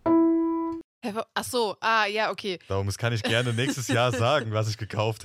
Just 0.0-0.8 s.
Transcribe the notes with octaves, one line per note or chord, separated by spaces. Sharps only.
E4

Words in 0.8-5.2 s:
Ach so, ah, ja, okay. Darum kann ich gerne nächstes Jahr sagen, was ich gekauft